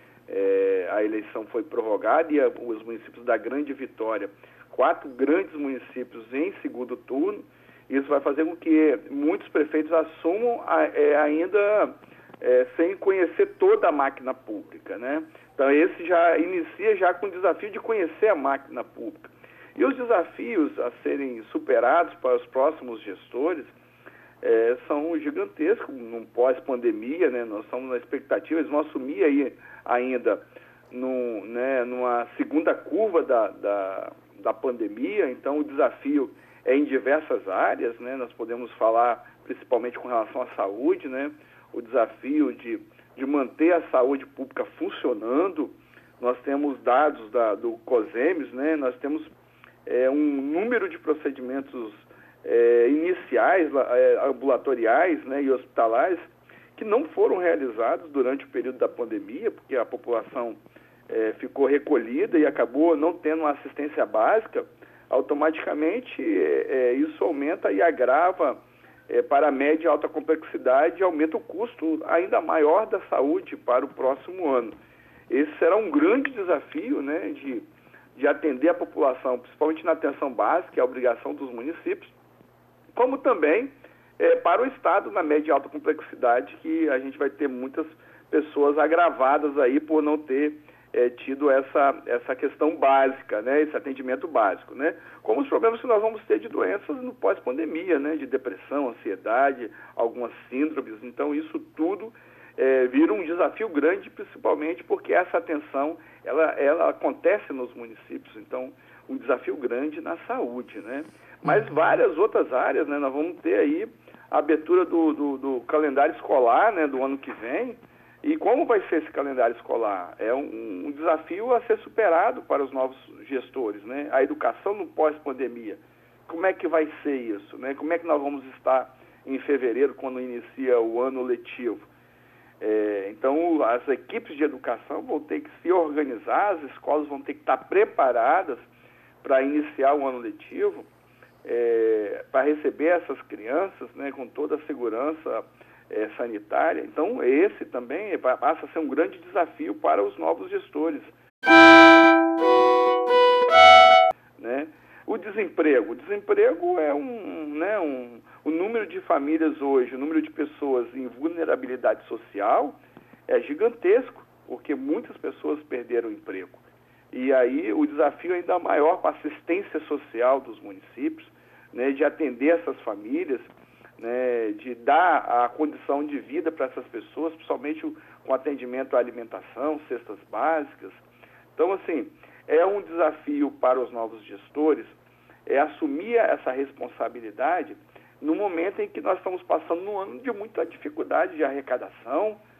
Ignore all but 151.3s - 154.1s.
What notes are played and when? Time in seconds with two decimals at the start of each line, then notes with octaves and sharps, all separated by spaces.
151.45 E4 G5
152.40 F#4 B4
153.08 B4
153.51 E5 F#5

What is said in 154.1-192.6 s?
Né? O desemprego. O desemprego é um, né, um, o número de famílias hoje, o número de pessoas em vulnerabilidade social é gigantesco, porque muitas pessoas perderam o emprego. E aí o desafio é ainda maior para a assistência social dos municípios, né, de atender essas famílias né, de dar a condição de vida para essas pessoas, principalmente com atendimento à alimentação, cestas básicas. Então, assim, é um desafio para os novos gestores é assumir essa responsabilidade no momento em que nós estamos passando num ano de muita dificuldade de arrecadação,